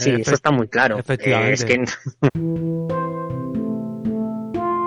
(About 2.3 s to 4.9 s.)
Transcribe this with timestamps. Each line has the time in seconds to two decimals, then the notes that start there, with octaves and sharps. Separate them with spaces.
2.35 E3
2.56 E3
2.90 C5
3.30 C3
3.55 A3
4.05 A3
4.54 F4